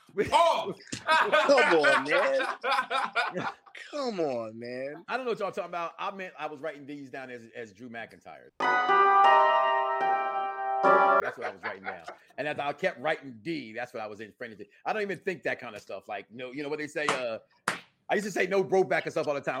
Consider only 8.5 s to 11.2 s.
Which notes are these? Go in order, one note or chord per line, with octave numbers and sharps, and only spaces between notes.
F#5 B5 D#6
G4
D#5 E5 A#5 C6
G5
G3 C#4 D5 E5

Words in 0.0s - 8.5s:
Pause. Come on, man. Come on, man. I don't know what y'all talking about. I meant I was writing D's down as, as Drew McIntyre.